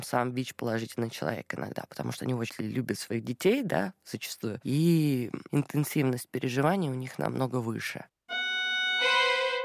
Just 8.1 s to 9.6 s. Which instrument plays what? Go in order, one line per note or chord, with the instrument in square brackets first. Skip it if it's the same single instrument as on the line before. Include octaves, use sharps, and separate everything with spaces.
[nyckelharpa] F#5
[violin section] B4 C5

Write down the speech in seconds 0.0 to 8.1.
сам ВИЧ-положительный человек иногда, потому что они очень любят своих детей, да, зачастую, и интенсивность переживаний у них намного выше.